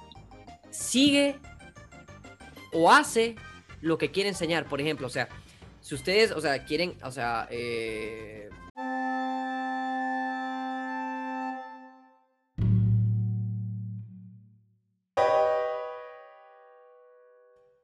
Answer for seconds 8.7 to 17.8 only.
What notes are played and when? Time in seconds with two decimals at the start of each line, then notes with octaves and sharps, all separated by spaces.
8.77 C4 A5
12.58 A2 F#3
15.17 G4 B4 C#5 D#5 G5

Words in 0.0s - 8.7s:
sigue o hace lo que quiere enseñar, por ejemplo, o sea, si ustedes, o sea, quieren, o sea, eh,